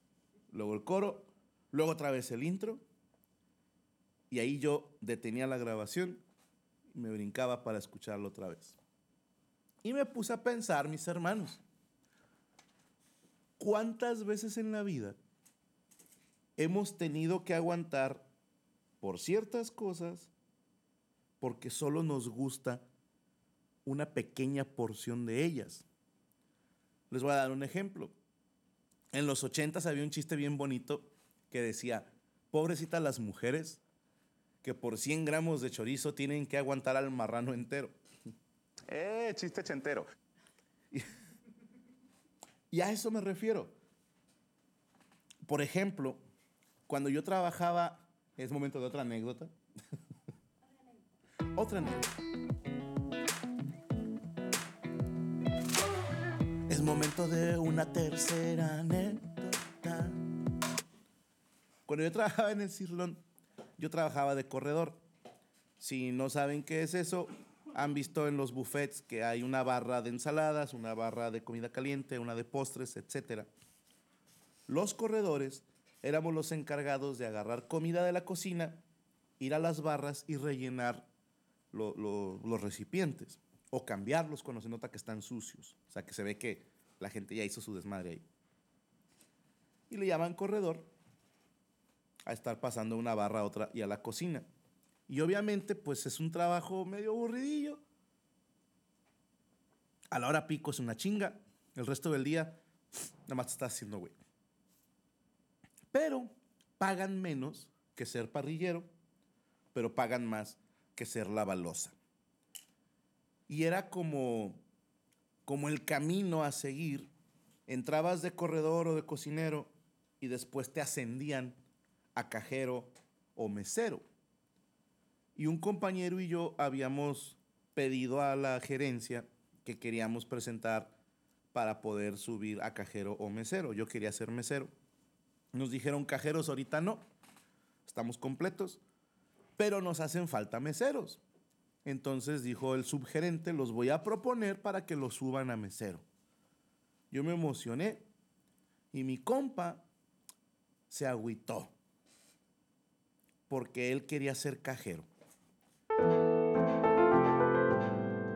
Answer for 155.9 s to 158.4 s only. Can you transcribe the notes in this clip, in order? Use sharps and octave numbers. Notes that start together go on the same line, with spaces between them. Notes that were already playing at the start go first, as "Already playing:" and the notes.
Already playing: A4
E3 B3
E3 A3 C4
A4
F4
C3 F3 A3 C4 G4
A4
B4
C5
A2 G3 B3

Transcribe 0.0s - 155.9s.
Luego el coro, luego otra vez el intro. Y ahí yo detenía la grabación y me brincaba para escucharlo otra vez. Y me puse a pensar, mis hermanos, ¿cuántas veces en la vida hemos tenido que aguantar por ciertas cosas porque solo nos gusta una pequeña porción de ellas? Les voy a dar un ejemplo. En los ochentas había un chiste bien bonito que decía, pobrecitas las mujeres que por 100 gramos de chorizo tienen que aguantar al marrano entero. Eh, chiste chentero. Y a eso me refiero. Por ejemplo, cuando yo trabajaba, es momento de otra anécdota. otra anécdota. Es momento de una tercera anécdota. Cuando yo trabajaba en el Cirlón, yo trabajaba de corredor. Si no saben qué es eso, han visto en los buffets que hay una barra de ensaladas, una barra de comida caliente, una de postres, etc. Los corredores éramos los encargados de agarrar comida de la cocina, ir a las barras y rellenar lo- lo- los recipientes o cambiarlos cuando se nota que están sucios. O sea, que se ve que la gente ya hizo su desmadre ahí. Y le llaman corredor a estar pasando una barra a otra y a la cocina. Y obviamente, pues es un trabajo medio aburridillo. A la hora pico es una chinga. El resto del día, nada más te estás haciendo güey. Pero pagan menos que ser parrillero, pero pagan más que ser la balosa. Y era como, como el camino a seguir. Entrabas de corredor o de cocinero y después te ascendían a cajero o mesero. Y un compañero y yo habíamos pedido a la gerencia que queríamos presentar para poder subir a cajero o mesero. Yo quería ser mesero. Nos dijeron cajeros, ahorita no, estamos completos, pero nos hacen falta meseros. Entonces dijo el subgerente, los voy a proponer para que los suban a mesero. Yo me emocioné y mi compa se agüitó porque él quería ser cajero.